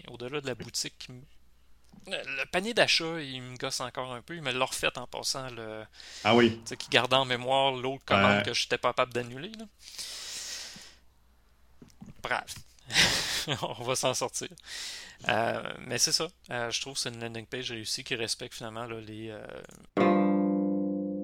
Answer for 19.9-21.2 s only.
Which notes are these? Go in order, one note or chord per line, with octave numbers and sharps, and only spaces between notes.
G2 F3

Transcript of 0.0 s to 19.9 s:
Au-delà de la boutique le panier d'achat, il me gosse encore un peu. Il me l'a refait en passant. Le, ah oui. Qui gardait en mémoire l'autre commande que je n'étais pas capable d'annuler. Bref. On va s'en sortir. Euh, mais c'est ça. Euh, je trouve que c'est une landing page réussie qui respecte finalement les, euh,